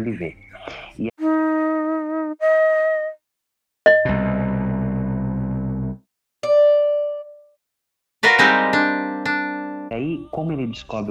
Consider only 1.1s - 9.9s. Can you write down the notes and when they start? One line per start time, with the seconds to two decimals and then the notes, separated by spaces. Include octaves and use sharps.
1.20 D#4
2.40 D#5
3.86 D#5
4.05 C2 B2
6.43 D5
8.23 F4 F#4 A#4 B4 D5
8.39 G3 G#3 C4 D#4 G4
8.73 D4
9.25 D4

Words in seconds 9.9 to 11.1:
aí, como ele descobre